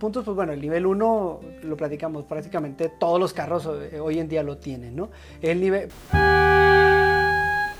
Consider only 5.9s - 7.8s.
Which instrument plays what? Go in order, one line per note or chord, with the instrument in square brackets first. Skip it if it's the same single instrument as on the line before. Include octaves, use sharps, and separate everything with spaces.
[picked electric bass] D#2 [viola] G4 F#5 [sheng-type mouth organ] G#5